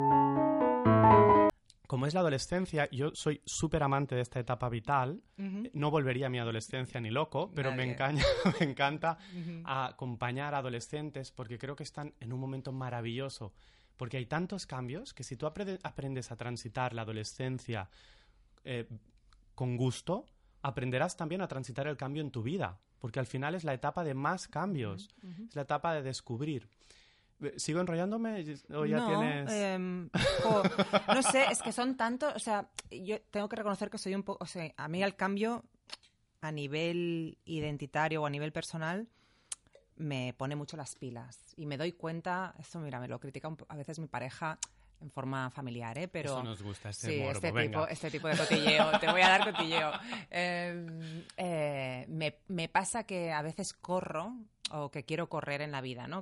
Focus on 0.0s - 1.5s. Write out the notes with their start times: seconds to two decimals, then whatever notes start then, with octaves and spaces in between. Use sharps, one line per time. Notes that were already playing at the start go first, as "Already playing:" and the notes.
Already playing: C#3 A5
0.11 C#4
0.36 D#4
0.60 B3
0.85 A2
1.03 A5
1.10 G#3 B5
1.29 B5
1.35 D#4